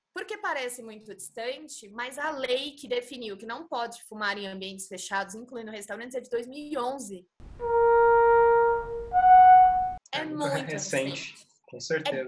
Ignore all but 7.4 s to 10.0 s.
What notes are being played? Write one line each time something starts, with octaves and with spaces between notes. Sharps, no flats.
A#4
F#5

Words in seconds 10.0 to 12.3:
É, É muito recente. recente. Com É certeza.